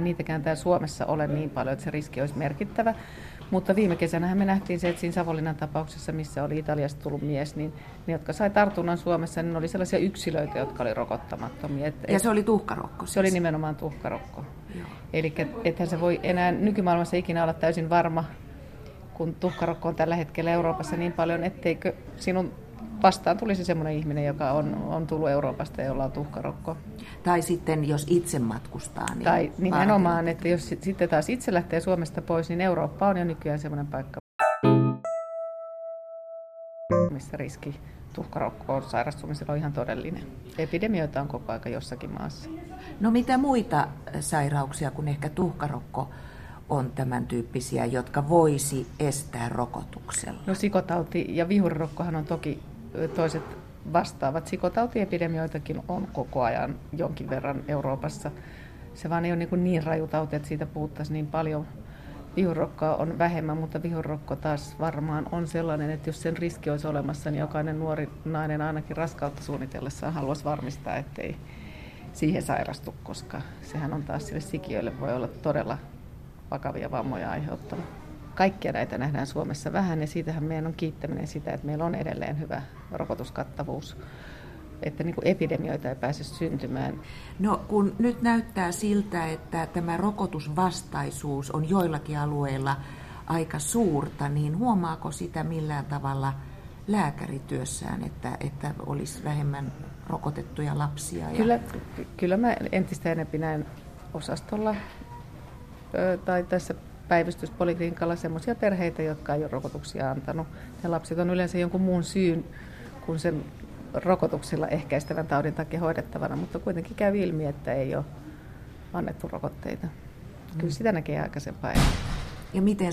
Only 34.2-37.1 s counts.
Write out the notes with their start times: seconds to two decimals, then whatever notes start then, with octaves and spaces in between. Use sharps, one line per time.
34.39 D#5 E5 F#5 G5 A5 E6
34.63 C3 G#3 C4 E4 A5 D#6
35.05 E5
36.90 G#2 F3 C5 D5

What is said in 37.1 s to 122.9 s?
missä riski tuhkarokkoon sairastumisella on ihan todellinen. Epidemioita on koko aika jossakin maassa. No mitä muita sairauksia kuin ehkä tuhkarokko on tämän tyyppisiä, jotka voisi estää rokotuksella? No sikotauti ja vihurrokkohan on toki toiset vastaavat. Sikotautiepidemioitakin on koko ajan jonkin verran Euroopassa. Se vaan ei ole niin, niin raju tauti, että siitä puhuttaisiin niin paljon. Vihurokkaa on vähemmän, mutta vihurokko taas varmaan on sellainen, että jos sen riski olisi olemassa, niin jokainen nuori nainen ainakin raskautta suunnitellessaan haluaisi varmistaa, ettei siihen sairastu, koska sehän on taas sille sikiöille voi olla todella vakavia vammoja aiheuttava. Kaikkia näitä nähdään Suomessa vähän ja siitähän meidän on kiittäminen sitä, että meillä on edelleen hyvä rokotuskattavuus että niin kuin epidemioita ei pääse syntymään. No kun nyt näyttää siltä, että tämä rokotusvastaisuus on joillakin alueilla aika suurta, niin huomaako sitä millään tavalla lääkärityössään, että, että olisi vähemmän rokotettuja lapsia? Ja... Kyllä, kyllä mä entistä enemmän näen osastolla tai tässä päivystyspoliklinikalla sellaisia perheitä, jotka ei ole rokotuksia antanut. Ja lapset on yleensä jonkun muun syyn kuin sen rokotuksilla ehkäistävän taudin takia hoidettavana, mutta kuitenkin käy ilmi, että ei ole annettu rokotteita. Kyllä mm. sitä näkee aikaisempaa. Ja miten